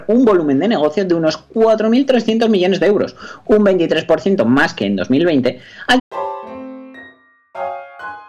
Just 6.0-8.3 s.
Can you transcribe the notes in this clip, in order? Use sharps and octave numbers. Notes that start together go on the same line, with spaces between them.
G4 C5 C#5 A5 B5 D6
A3 C4
A#6
C#5 F5 G5 G#5 C#6 D#6
G#5 C6 F#6